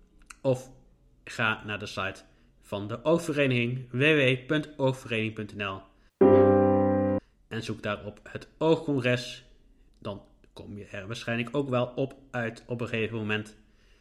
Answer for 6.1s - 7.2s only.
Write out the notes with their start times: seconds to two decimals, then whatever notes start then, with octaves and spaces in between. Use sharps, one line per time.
6.21 G2 G3 C4 G4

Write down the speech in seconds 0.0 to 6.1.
of ga naar de site van de Oogvereniging www.oogvereniging.nl